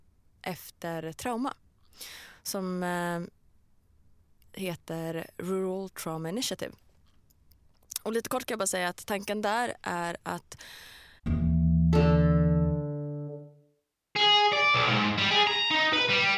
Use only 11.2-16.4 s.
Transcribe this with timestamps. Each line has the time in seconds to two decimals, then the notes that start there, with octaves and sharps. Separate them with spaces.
11.26 D#2 E3
11.93 D3 A4
14.16 G#4
14.53 D5
14.74 B1
14.89 G#2
15.18 G3
15.31 G#4
15.47 A#5
15.71 D#4
15.93 B4
16.10 G3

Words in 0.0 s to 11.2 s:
efter trauma som eh, heter Rural Trauma Initiative. Och lite kort kan jag bara säga att tanken där är att,